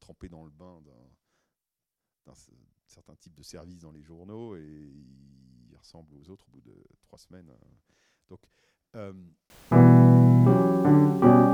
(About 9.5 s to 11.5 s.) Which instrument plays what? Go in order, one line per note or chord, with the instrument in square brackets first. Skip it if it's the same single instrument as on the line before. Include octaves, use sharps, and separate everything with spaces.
[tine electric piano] B2 G3 B3 [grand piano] E3
[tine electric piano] F#3 C#4 G4
[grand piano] D3
[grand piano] B2 [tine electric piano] G3 C#4 G4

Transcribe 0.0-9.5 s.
trempez dans le bain d'un certain type de service dans les journaux et il ressemble aux autres au bout de trois semaines. Donc,